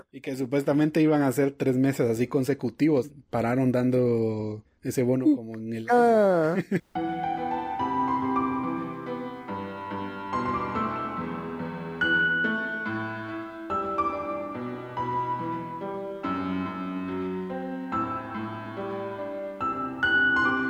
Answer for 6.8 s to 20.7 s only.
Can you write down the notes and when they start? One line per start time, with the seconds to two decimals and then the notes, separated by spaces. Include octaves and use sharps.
6.95 E3 F#5
7.23 G5
7.37 B3
7.51 A5
7.79 C3 B5
8.08 C6
8.22 C3
8.36 D6
8.63 E3
9.06 B3
9.48 G2
9.91 G2
10.33 B2 C6
10.45 C6
10.54 D6
10.75 A3 E6
10.96 E6
11.17 E2
11.59 E2
12.01 E3 F#6
12.44 A3
12.86 A2
13.28 E4
13.70 G3 E6
13.98 D6
14.12 D4
14.54 B2
14.97 B2 B5
15.39 E3
15.81 G3
16.23 F#2 E6
16.66 F#2
17.08 F#3
17.50 C4
17.92 A2 E6
18.34 A2
18.77 G3
19.18 D4
19.61 C3 E6
20.03 C3 F#6
20.36 C6
20.45 C3 D6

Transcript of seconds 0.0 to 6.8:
Y que supuestamente iban a ser tres meses así consecutivos. Pararon dando ese bono como en el... Ah,